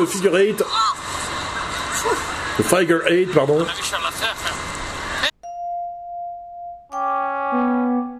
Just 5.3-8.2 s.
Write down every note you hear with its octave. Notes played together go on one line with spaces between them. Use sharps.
F5
C#4 G5 D6
B3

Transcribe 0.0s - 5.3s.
le figure 8. Le figure 8, pardon.